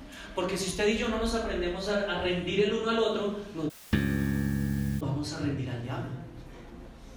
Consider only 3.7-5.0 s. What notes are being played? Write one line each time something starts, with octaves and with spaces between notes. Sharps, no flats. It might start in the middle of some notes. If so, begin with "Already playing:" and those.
C#2 G2